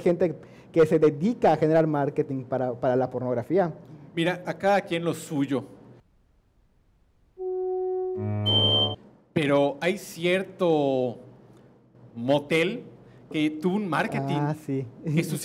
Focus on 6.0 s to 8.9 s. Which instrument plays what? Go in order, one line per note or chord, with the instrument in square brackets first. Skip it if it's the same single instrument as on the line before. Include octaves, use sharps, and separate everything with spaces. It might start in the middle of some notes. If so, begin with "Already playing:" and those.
[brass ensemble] F#4
[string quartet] G#2
[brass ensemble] A1 D2 [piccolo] G7